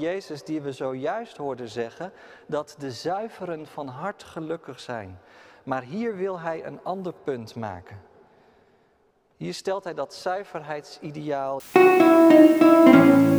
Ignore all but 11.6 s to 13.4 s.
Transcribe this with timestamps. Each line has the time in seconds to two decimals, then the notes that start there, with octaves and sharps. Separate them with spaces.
11.76 F#4
12.00 E4
12.30 D#4
12.61 E4
12.86 C4
12.93 A2 E3 C#4